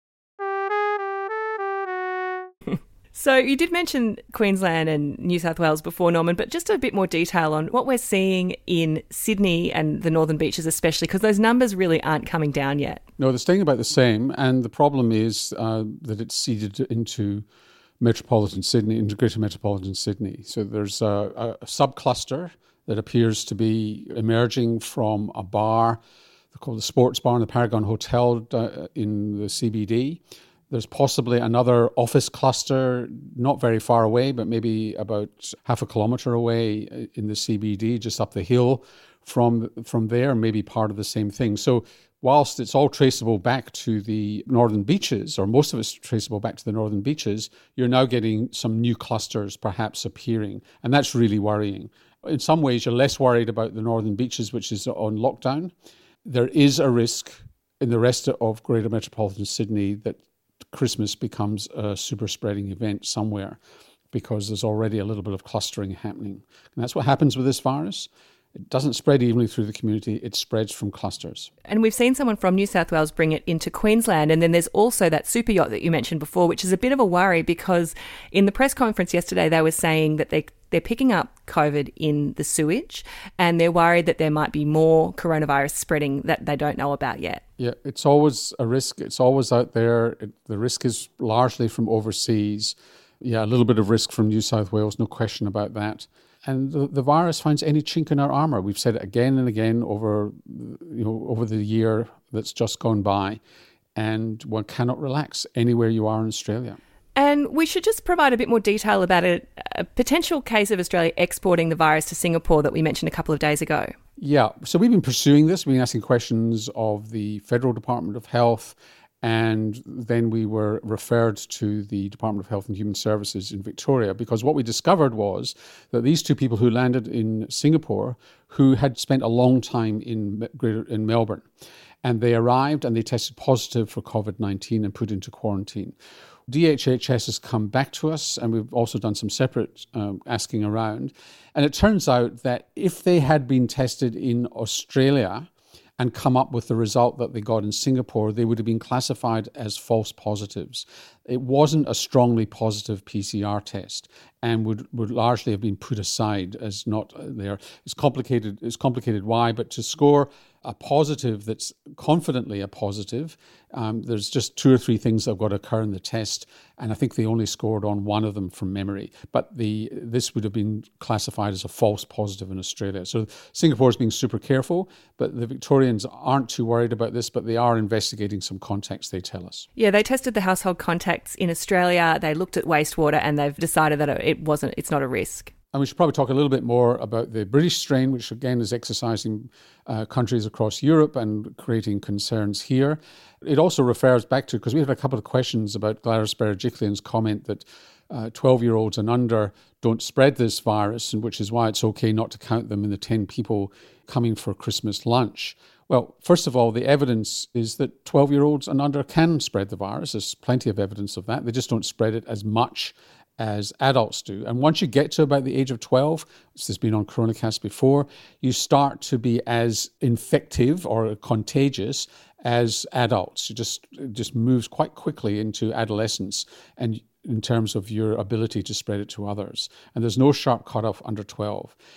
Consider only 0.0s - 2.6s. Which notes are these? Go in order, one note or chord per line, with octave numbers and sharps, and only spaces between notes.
G4
G#4
G4
A4
G4
F#4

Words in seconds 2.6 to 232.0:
So you did mention Queensland and New South Wales before, Norman, but just a bit more detail on what we're seeing in Sydney and the northern beaches, especially because those numbers really aren't coming down yet. No, they're staying about the same, and the problem is uh, that it's seeded into metropolitan Sydney, into greater metropolitan Sydney. So there's a, a subcluster that appears to be emerging from a bar called the Sports Bar in the Paragon Hotel uh, in the CBD. There's possibly another office cluster not very far away, but maybe about half a kilometre away uh, in the CBD, just up the hill from from there, maybe part of the same thing. So whilst it's all traceable back to the northern beaches, or most of it's traceable back to the northern beaches, you're now getting some new clusters perhaps appearing, and that's really worrying. In some ways, you're less worried about the northern beaches, which is on lockdown. There is a risk in the rest of Greater Metropolitan Sydney that Christmas becomes a super spreading event somewhere because there's already a little bit of clustering happening. And that's what happens with this virus. It doesn't spread evenly through the community, it spreads from clusters. And we've seen someone from New South Wales bring it into Queensland. And then there's also that super yacht that you mentioned before, which is a bit of a worry because in the press conference yesterday, they were saying that they, they're picking up COVID in the sewage and they're worried that there might be more coronavirus spreading that they don't know about yet. Yeah, it's always a risk. It's always out there. It, the risk is largely from overseas. Yeah, a little bit of risk from New South Wales, no question about that and the, the virus finds any chink in our armor. We've said it again and again over, you know, over the year that's just gone by, and one cannot relax anywhere you are in Australia. And we should just provide a bit more detail about a, a, potential case of Australia exporting the virus to Singapore that we mentioned a couple of days ago. Yeah, so we've been pursuing this. We've been asking questions of the Federal Department of Health and then we were referred to the Department of Health and Human Services in Victoria because what we discovered was that these two people who landed in Singapore, who had spent a long time in, in Melbourne, and they arrived and they tested positive for COVID 19 and put into quarantine. DHHS has come back to us, and we've also done some separate um, asking around. And it turns out that if they had been tested in Australia, and come up with the result that they got in Singapore, they would have been classified as false positives. It wasn't a strongly positive PCR test and would, would largely have been put aside as not there. It's complicated. It's complicated why, but to score a positive that's confidently a positive. Um, there's just two or three things that have got to occur in the test, and I think they only scored on one of them from memory. But the this would have been classified as a false positive in Australia. So Singapore is being super careful, but the Victorians aren't too worried about this, but they are investigating some contacts. They tell us. Yeah, they tested the household contacts in Australia. They looked at wastewater, and they've decided that it wasn't. It's not a risk. And we should probably talk a little bit more about the British strain, which again is exercising uh, countries across Europe and creating concerns here. It also refers back to, because we had a couple of questions about Gladys Berejiklian's comment that 12 uh, year olds and under don't spread this virus, and which is why it's okay not to count them in the 10 people coming for Christmas lunch. Well, first of all, the evidence is that 12 year olds and under can spread the virus. There's plenty of evidence of that. They just don't spread it as much as adults do. And once you get to about the age of 12, this has been on Coronacast before, you start to be as infective or contagious as adults. It just it just moves quite quickly into adolescence and in terms of your ability to spread it to others. And there's no sharp cutoff under 12.